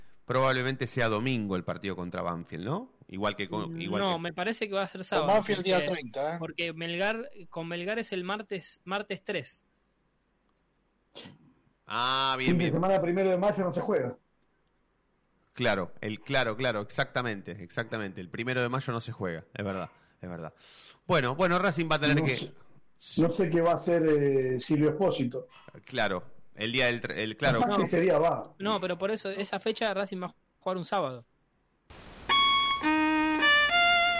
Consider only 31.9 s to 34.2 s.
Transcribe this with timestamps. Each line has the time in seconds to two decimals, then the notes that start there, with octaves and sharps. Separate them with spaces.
32.30 C#6
32.83 D#4
33.41 D5
33.71 F5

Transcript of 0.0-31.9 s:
probablemente sea domingo el partido contra Banfield, ¿no? Igual que con, igual no, que- me parece que va a ser sábado. Banfield día porque- 30, ¿eh? Porque Melgar, con Melgar es el martes, martes 3. Ah, bien, Fin de bien. semana primero de mayo no se juega. Claro, el claro, claro, exactamente, exactamente. El primero de mayo no se juega, es verdad, es verdad. Bueno, bueno, Racing va a tener No que, sé, no sé qué va a hacer eh, Silvio Espósito. claro, el día del, el claro, ese día va. No, pero por eso, esa fecha Racing va a jugar un sábado.